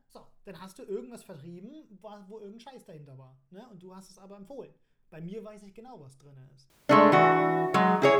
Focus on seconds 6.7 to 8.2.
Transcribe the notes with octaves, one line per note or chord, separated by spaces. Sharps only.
G#3 A3 D4
E3 F#4
F#3 G#3
E4 G#4 C#5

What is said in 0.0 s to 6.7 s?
So, dann hast du irgendwas vertrieben, wo irgendein Scheiß dahinter war. Ne? Und du hast es aber empfohlen. Bei mir weiß ich genau, was drin ist.